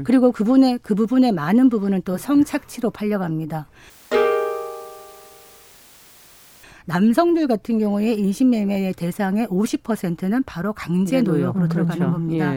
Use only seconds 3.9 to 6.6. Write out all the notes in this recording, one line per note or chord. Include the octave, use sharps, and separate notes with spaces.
G4 G#4 A#4 D#5